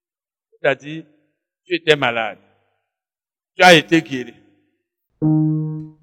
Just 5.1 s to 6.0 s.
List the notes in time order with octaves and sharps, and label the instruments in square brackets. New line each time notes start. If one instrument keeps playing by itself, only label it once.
[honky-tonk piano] D#3